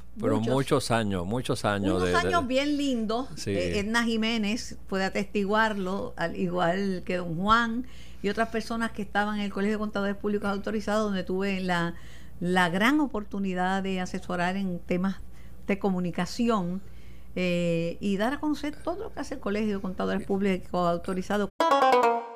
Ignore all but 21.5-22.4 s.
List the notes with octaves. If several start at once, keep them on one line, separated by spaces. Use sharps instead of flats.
E4
C#4
C4
B3
A#3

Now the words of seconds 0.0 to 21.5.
pero Muchos. muchos, años, muchos años. Unos de- de- años bien lindos. Sí. Eh, Edna Jiménez puede atestiguarlo, al igual que don Juan y otras personas que estaban en el Colegio de Contadores Públicos Autorizados, donde tuve la, la gran oportunidad de asesorar en temas de comunicación. eh, y dar a conocer todo lo que hace el Colegio de Contadores Públicos Autorizados,